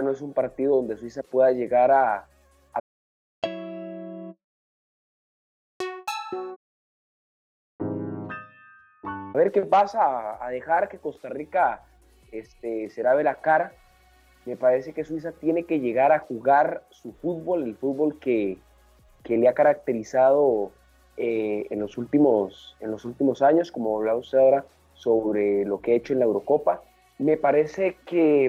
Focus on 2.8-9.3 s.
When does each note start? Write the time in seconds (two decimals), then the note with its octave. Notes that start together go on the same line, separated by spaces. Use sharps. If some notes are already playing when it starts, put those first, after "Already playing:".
3.44 F#3 E4 C#5 E5
5.80 F#4
6.07 G#5 A5 E6
6.32 F#4
7.80 G#2 C3 E3 G3 G#3
8.29 D#6 G6 A6 E7
9.03 G2 A5 C#6 F#6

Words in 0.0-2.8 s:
no es un partido donde Suiza pueda llegar a, a